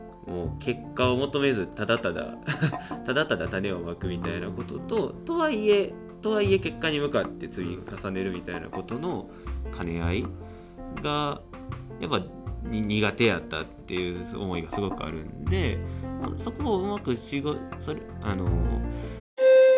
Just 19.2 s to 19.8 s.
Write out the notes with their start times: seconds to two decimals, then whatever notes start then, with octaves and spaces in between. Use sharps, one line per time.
19.39 C5